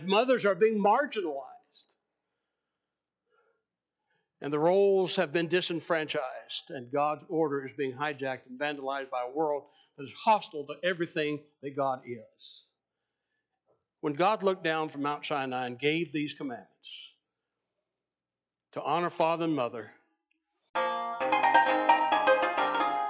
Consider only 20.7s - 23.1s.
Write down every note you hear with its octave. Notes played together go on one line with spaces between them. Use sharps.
F3 A#3
C3 D#3
G#5 C6
G5 A#5
G5 A#5
D#3 G#3 C4
G5 A#5
D3 G#3 G#5
G#4 C5
F4 G#4
D3 G3 C4 G4 A#4
A#4
F4 G#4